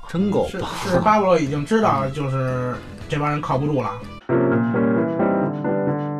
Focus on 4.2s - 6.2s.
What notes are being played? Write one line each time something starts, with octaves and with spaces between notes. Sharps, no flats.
C3 F3 A#3 C#4
A#2
G3 A#3 C#4
E3
G3 C4 D#4
D3
G3 B3 D4
D3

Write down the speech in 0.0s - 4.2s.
真狗是棒。是巴布罗已经知道，就是这帮人靠不住了。